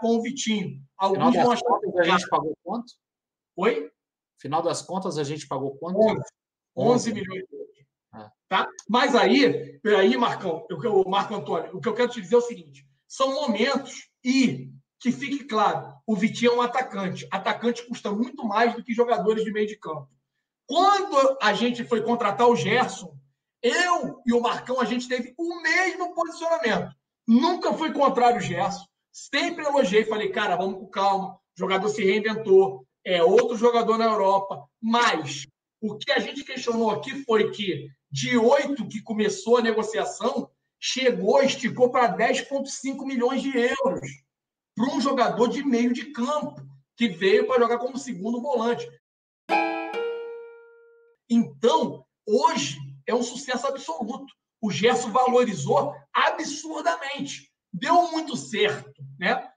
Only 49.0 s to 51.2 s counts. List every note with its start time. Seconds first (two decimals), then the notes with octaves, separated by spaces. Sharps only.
49.49 E4 A4 G5 G#5
49.93 A#4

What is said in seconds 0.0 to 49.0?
com o Vitinho. Alguns vão achar a gente pagou quanto? Oi? Final das contas, a gente pagou quanto? 11. 11 milhões de euros. Ah. Tá? Mas aí, aí, Marcão, o Marco Antônio, o que eu quero te dizer é o seguinte: são momentos e que fique claro, o Vitinho é um atacante. Atacante custa muito mais do que jogadores de meio de campo. Quando a gente foi contratar o Gerson, eu e o Marcão, a gente teve o mesmo posicionamento. Nunca fui contrário o Gerson. Sempre elogiei, falei, cara, vamos com calma. O jogador se reinventou. É outro jogador na Europa. Mas o que a gente questionou aqui foi que de oito que começou a negociação, chegou, esticou para 10,5 milhões de euros para um jogador de meio de campo, que veio para jogar como segundo volante.